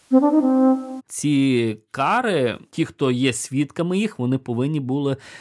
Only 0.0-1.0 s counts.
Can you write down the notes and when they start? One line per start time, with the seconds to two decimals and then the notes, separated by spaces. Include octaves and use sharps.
0.11 C4
0.21 D4
0.32 D#4
0.42 C4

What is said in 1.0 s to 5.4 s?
Ці кари, ті, хто є свідками їх, вони повинні були